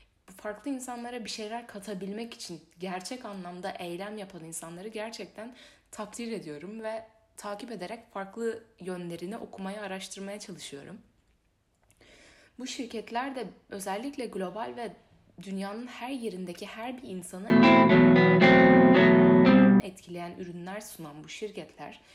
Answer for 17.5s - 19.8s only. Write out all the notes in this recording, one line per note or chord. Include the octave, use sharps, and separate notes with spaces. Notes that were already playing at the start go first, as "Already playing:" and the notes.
Already playing: E2 B2 A3
C4 E4
E2 B2 F#3 A3
B3
E2 B2 F#3 A3 C4
E2 B2 F#3 A3
B2 G3 C4